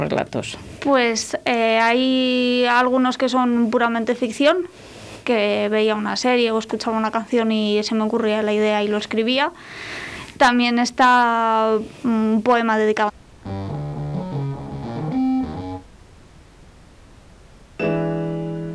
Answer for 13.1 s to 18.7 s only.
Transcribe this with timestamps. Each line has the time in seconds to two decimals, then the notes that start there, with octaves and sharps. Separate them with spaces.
13.45 G2
13.68 D2
13.96 D2
14.14 F#3
14.32 C#3
14.56 C#2
14.71 C#2
14.82 A#2
14.96 D#3
15.12 C4
15.42 D#2
15.56 F#2
17.79 E3 G#3 D4 B4 E5 E7